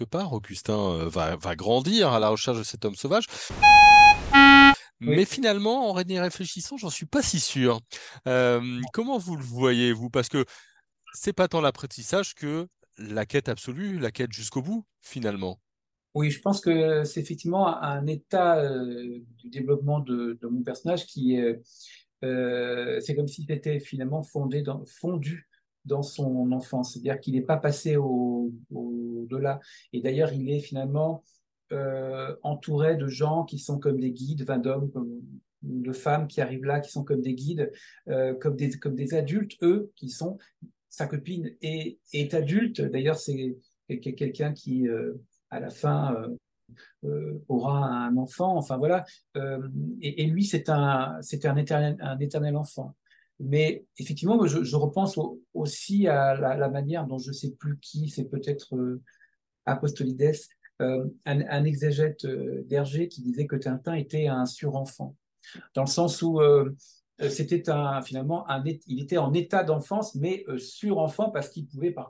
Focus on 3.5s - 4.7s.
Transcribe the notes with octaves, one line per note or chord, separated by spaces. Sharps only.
G#5
C#4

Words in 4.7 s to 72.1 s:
Mais finalement, en y réfléchissant, j'en suis pas si sûr. Euh, comment vous le voyez, vous? Parce que c'est pas tant l'apprentissage que la quête absolue, la quête jusqu'au bout, finalement. Oui, je pense que c'est effectivement un état du développement de, mon personnage qui est, c'est comme si c'était finalement fondu dans son enfance. C'est-à-dire qu'il n'est pas passé au-delà. et d'ailleurs, il est finalement euh, entouré de gens qui sont comme des guides, d'hommes, de femmes qui arrivent là, qui sont comme des guides, euh, comme, des, adultes, eux, qui sont, sa copine est, adulte. D'ailleurs, c'est quelqu'un qui, euh, à la fin, aura un enfant. Enfin voilà. Et, et, lui, c'est un, c'est un éternel, enfant. Mais effectivement, je, repense aussi à la, manière dont je sais plus qui, c'est peut-être euh, Apostolides, euh, un, un, exégète euh, d'Hergé qui disait que Tintin était un surenfant, dans le sens où c'était un, finalement, un, il était en état d'enfance, mais sur-enfant, parce qu'il pouvait par